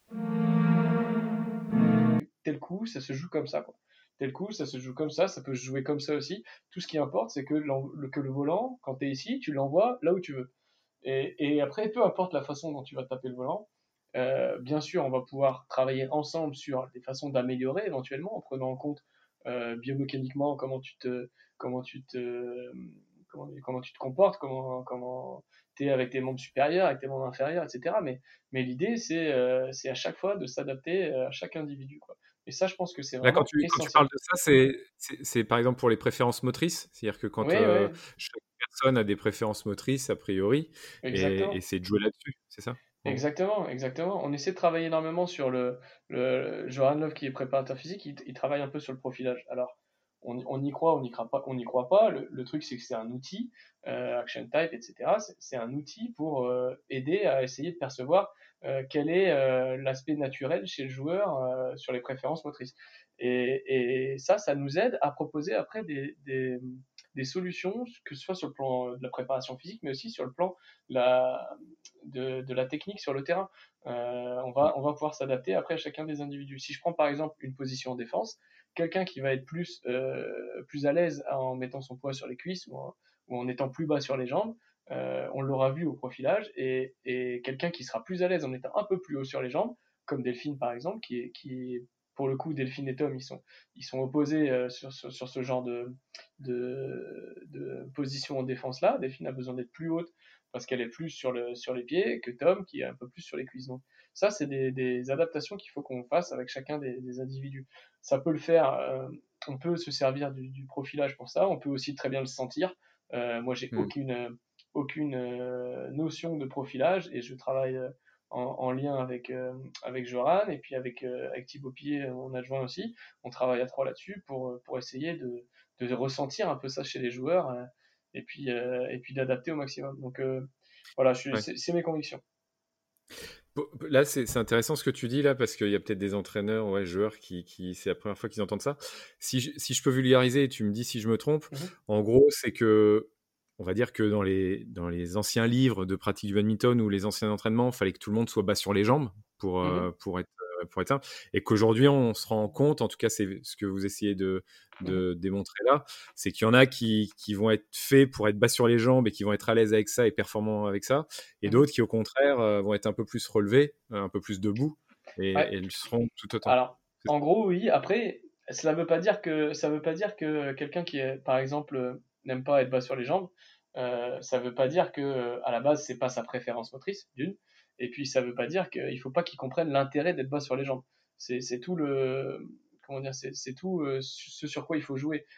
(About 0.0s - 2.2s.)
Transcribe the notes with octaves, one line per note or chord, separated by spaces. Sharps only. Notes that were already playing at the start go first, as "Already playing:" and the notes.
E3 F#3 A3 A#3
B2 D#3 F3 A3 A#3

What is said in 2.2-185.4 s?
tel, coup, ça se joue comme ça. Tel coup, ça se joue comme ça, ça peut se jouer comme ça aussi. Tout ce qui importe, c'est que, le, volant, quand tu es ici, tu l'envoies là où tu veux. Et, après, peu importe la façon dont tu vas taper le volant, euh, bien sûr, on va pouvoir travailler ensemble sur des façons d'améliorer éventuellement en prenant en compte euh, biomécaniquement comment tu te comment tu te comment, comment tu te comportes, comment comment tu es avec tes membres supérieurs, avec tes membres inférieurs, etc. Mais mais l'idée c'est euh, c'est à chaque fois de s'adapter à chaque individu quoi. Et ça, je pense que c'est vraiment. quand, tu, quand tu parles de ça, c'est par exemple pour les préférences motrices. C'est-à-dire que quand chaque personne a des préférences motrices, a priori, et, c'est de jouer là-dessus, c'est ça? Exactement, exactement. On essaie de travailler énormément sur le, le Johan Love qui est préparateur physique, il, travaille un peu sur le profilage. Alors, on, on y croit, on n'y croit pas, on y croit pas. Le, le truc, c'est que c'est un outil, euh, Action Type, etc. C'est un outil pour euh, aider à essayer de percevoir euh, quel est euh, l'aspect naturel chez le joueur euh, sur les préférences motrices. Et, et, ça, ça nous aide à proposer après des, des des solutions, que ce soit sur le plan de la préparation physique, mais aussi sur le plan de la, de, de la technique sur le terrain. Euh, on, va, on va pouvoir s'adapter après à chacun des individus. Si je prends par exemple une position en défense, quelqu'un qui va être plus, euh, plus à l'aise en mettant son poids sur les cuisses ou en, ou en étant plus bas sur les jambes, euh, on l'aura vu au profilage, et, et quelqu'un qui sera plus à l'aise en étant un peu plus haut sur les jambes, comme Delphine par exemple, qui est, qui est pour le coup, Delphine et Tom, ils sont, ils sont opposés euh, sur, sur, sur, ce genre de, de, de position en défense-là. Delphine a besoin d'être plus haute parce qu'elle est plus sur, le, sur les pieds que Tom, qui est un peu plus sur les cuisses. Donc, ça, c'est des, des adaptations qu'il faut qu'on fasse avec chacun des, des, individus. Ça peut le faire, euh, on peut se servir du, du, profilage pour ça, on peut aussi très bien le sentir. Euh, moi, j'ai mmh. aucune, aucune euh, notion de profilage et je travaille en, lien avec, euh, avec Joran et puis avec, euh, avec Thibaut Pied, on adjoint aussi. On travaille à trois là-dessus pour, pour essayer de, de ressentir un peu ça chez les joueurs euh, et puis, et puis d'adapter au maximum. Donc voilà, c'est mes convictions. Là, c'est intéressant ce que tu dis là, parce qu'il y a peut-être des entraîneurs, ouais, joueurs qui, qui c'est la première fois qu'ils entendent ça. Si je, si je peux vulgariser, et tu me dis si je me trompe, mmh en gros, c'est que on va dire que dans les, dans les anciens livres de pratique du badminton ou les anciens entraînements, il fallait que tout le monde soit bas sur les jambes pour, mmh euh, pour être euh, pour être un. Et qu'aujourd'hui, on se rend compte, en tout cas, c'est ce que vous essayez de, mmh démontrer là, c'est qu'il y en a qui, qui, vont être faits pour être bas sur les jambes et qui vont être à l'aise avec ça et performants avec ça, et mmh d'autres qui, au contraire, euh, vont être un peu plus relevés, un peu plus debout, et, ils seront tout autant. Alors, en gros, oui. Après, cela veut pas dire que ça veut pas dire que quelqu'un qui est, par exemple, n'aime pas être bas sur les jambes, euh, ça veut pas dire que à la base c'est pas sa préférence motrice d'une, et puis ça veut pas dire qu'il faut pas qu'il comprenne l'intérêt d'être bas sur les jambes. C'est tout le comment dire, c'est tout euh, ce sur quoi il faut jouer.